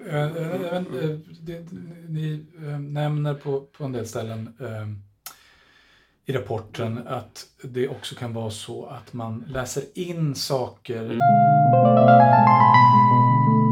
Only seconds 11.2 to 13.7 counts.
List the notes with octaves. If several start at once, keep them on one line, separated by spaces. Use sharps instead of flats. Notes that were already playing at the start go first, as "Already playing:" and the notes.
Already playing: B2 D3 F5
G#3
D3
B2
C5
A3 D5
B2 E5
F5
A2 G#5
A5
G#3
C6
A2 B5
B2 B5
G#3
B2
D3
A3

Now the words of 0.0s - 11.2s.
Eh, eh, eh, Ni nämner på, på en del ställen i rapporten att det också kan vara så att man läser in saker Mm.